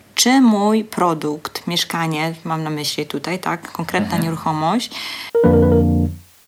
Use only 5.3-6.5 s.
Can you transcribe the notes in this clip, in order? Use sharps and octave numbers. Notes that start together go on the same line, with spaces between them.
A#4
F2 D3 F3 A#3 D4 B4
A#4
B4
A#4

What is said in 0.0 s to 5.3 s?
czy mój produkt, mieszkanie, mam na myśli tutaj, tak, konkretna mhm. nieruchomość,